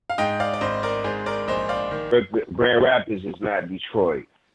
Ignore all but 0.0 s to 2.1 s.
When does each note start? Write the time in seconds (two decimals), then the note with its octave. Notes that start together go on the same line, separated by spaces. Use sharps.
0.10 F5
0.18 G#2 D#5 G5
0.40 D5 F5
0.53 D5
0.61 G#1 C5 D#5
0.83 A#4 D5
1.04 G#2 G#4 C5
1.26 A#4 D5
1.48 A#1 C5 D#5
1.69 D5 F5
1.91 D#3